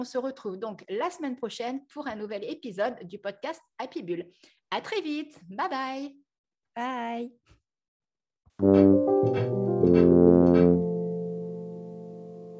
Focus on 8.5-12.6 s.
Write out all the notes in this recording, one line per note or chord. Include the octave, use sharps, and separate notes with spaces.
G2 D4
D4
C5
G4
B2
B2
G3
F4
F2 A3
G4
A3
A3
A3
F3